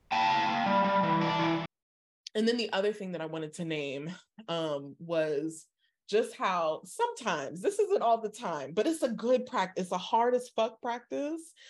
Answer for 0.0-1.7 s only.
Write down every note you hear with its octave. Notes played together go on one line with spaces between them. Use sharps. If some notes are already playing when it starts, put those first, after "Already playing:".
A#3 G5 A5
A#3
A#3
G3
G3
E3
D4
E3